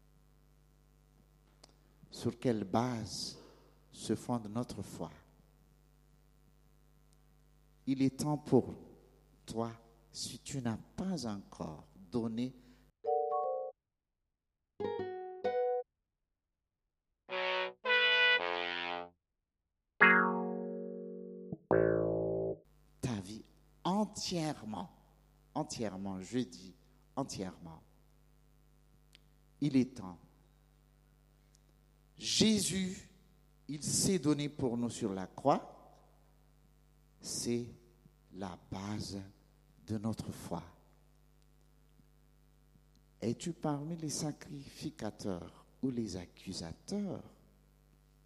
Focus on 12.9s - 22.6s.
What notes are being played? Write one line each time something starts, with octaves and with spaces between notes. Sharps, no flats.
A4 A#4 D5 F#5
D5 F#5 C#6
C5
G#4 A#4
F#4
B4 D#5 F#5
B2 F#3
A3 B4
F2
F#3 A#3 G#4
A1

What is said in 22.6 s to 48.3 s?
ta vie entièrement, entièrement, je dis entièrement, il est temps Jésus, il s'est donné pour nous sur la croix. C'est la base de notre foi. Es-tu parmi les sacrificateurs ou les accusateurs?